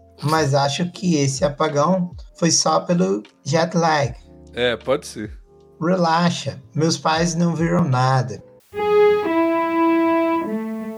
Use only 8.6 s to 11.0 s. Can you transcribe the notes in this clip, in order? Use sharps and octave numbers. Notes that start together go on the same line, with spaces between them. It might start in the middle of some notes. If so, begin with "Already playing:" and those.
G#4
E4
A3